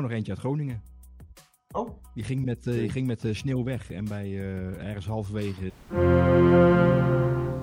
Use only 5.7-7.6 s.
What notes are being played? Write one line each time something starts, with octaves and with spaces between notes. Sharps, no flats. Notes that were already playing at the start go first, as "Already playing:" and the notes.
F2 C3 F3
D2 C3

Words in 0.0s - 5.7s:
er nog eentje uit Groningen. Oh, Die ging met, eh, die ging met sneeuw weg. En bij eh, ergens halverwege